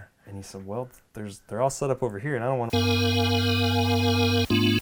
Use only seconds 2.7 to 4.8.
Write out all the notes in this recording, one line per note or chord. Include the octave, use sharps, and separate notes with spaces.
G2 B3 A#4 F5 G#5
G#2 A3 B3 D4 F4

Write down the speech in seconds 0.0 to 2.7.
And he said, "Well, there's they're all set up over here, and I don't want